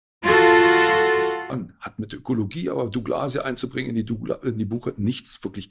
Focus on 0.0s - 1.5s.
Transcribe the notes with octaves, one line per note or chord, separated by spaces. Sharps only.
F4 F#4 A4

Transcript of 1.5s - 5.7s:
an, hat mit Ökologie, aber Douglasie einzubringen in die, Dougla in die Buche nichts, wirklich